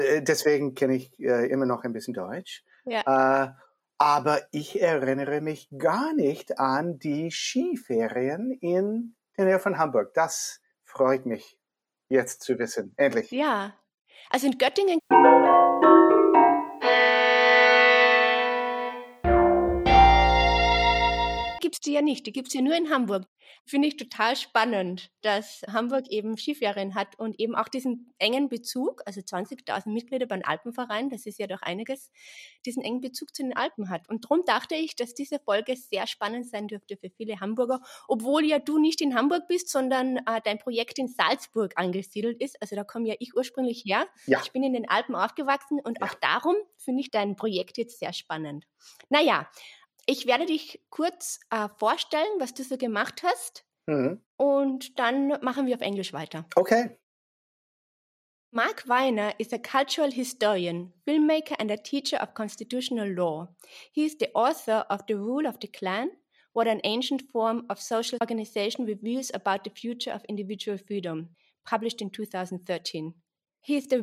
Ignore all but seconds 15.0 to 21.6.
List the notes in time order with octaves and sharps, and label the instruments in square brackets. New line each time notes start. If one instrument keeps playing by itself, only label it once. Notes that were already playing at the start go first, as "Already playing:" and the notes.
[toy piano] C#4 F4 A4 G5 A#5 B5
B4 C5 D#5 G5 A#5 D6
D5 F5 C#6
E4 F#4 C#5 D#5 C#6 E6
G4 A4
D4 E5 F5 G5 A#5 B5
[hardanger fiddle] A3 B3
[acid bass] C2 [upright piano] F4 D5
[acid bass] A#1 [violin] F5 A#5 [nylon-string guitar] G5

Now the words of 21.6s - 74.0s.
gibt es die ja nicht, die gibt es ja nur in Hamburg. Finde ich total spannend, dass Hamburg eben Skiferien hat und eben auch diesen engen Bezug, also 20.000 Mitglieder beim Alpenverein, das ist ja doch einiges, diesen engen Bezug zu den Alpen hat. Und darum dachte ich, dass diese Folge sehr spannend sein dürfte für viele Hamburger, obwohl ja du nicht in Hamburg bist, sondern äh, dein Projekt in Salzburg angesiedelt ist. Also da komme ja ich ursprünglich her. Ja. Ich bin in den Alpen aufgewachsen und ja. auch darum finde ich dein Projekt jetzt sehr spannend. Naja, ich werde dich kurz äh, vorstellen, was du so gemacht hast. Mhm. Und dann machen wir auf Englisch weiter. Okay. Mark Weiner is a cultural historian, filmmaker, and a teacher of constitutional law. He is the author of The Rule of the Clan, What an Ancient Form of Social Organization Views about the Future of Individual Freedom, published in 2013. He is the